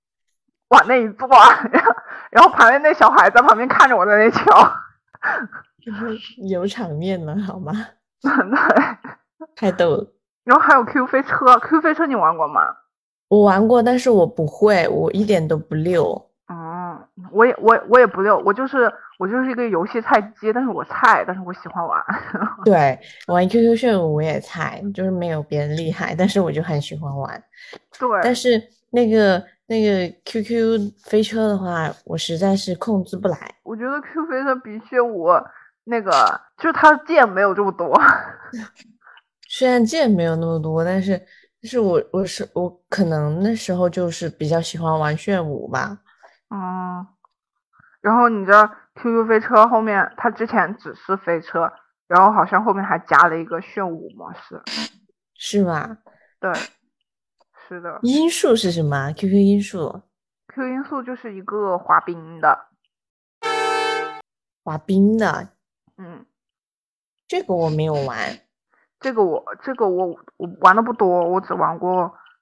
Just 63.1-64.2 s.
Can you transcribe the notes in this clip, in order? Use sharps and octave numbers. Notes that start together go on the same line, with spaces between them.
D#3 G4 A4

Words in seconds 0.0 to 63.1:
往那一坐，然后然后旁边那小孩在旁边看着我在那瞧。有场面了，好吗？对，太逗了。然后还有 Q 飞车，Q 飞车你玩过吗？我玩过，但是我不会，我一点都不溜。嗯，我也我我也不溜，我就是我就是一个游戏菜鸡，但是我菜，但是我喜欢玩。对，玩 QQ 炫舞我也菜，就是没有别人厉害，但是我就很喜欢玩。对，但是那个那个 QQ 飞车的话，我实在是控制不来。我觉得 QQ 飞车比炫舞。那个就是它的键没有这么多，虽然键没有那么多，但是但是我我是我可能那时候就是比较喜欢玩炫舞吧。嗯，然后你知道 QQ 飞车后面它之前只是飞车，然后好像后面还加了一个炫舞模式，是吗？对，是的。音速是什么？QQ 音速？QQ 音速就是一个滑冰的，